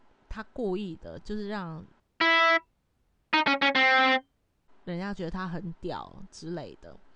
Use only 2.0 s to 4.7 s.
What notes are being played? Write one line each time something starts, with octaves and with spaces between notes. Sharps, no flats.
E4
D#4
C#4
C#4
C4